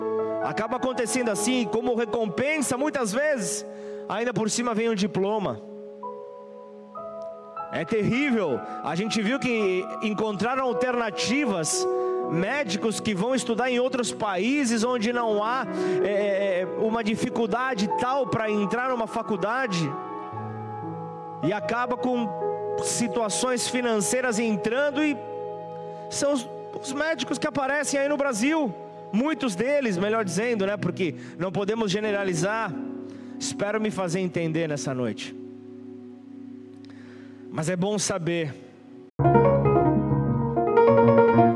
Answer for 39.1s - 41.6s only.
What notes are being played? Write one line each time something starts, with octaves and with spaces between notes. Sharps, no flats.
C#2
F4
G#3 A#4
C#5
C#2
C#2 G#4
F4
C#2 D#4
G#3
C#2
A#2
A#3
A#3 F4
G#4
A#3 A#4
A#2 C#5
A#4
A#2
C#5
A#3 A#4
A#4
A#2 F4